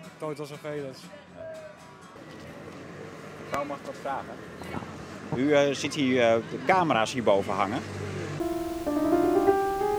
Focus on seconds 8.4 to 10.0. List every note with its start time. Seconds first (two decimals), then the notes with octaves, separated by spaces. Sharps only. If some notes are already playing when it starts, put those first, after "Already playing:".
Already playing: E4 F4
8.87 D4
8.96 D#4
9.04 E4
9.12 F4
9.23 F#4
9.35 G4
9.47 G4
9.81 G#4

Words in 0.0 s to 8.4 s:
total surveillance. Mevrouw mag wat vragen. U uh, ziet hier de camera's hierboven hangen.